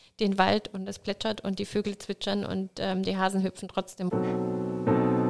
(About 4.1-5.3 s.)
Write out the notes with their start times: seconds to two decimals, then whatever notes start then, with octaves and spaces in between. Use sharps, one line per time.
4.11 B2 F#3 C4 D#4 A4
4.87 B2 F#3 C4 D#4 A4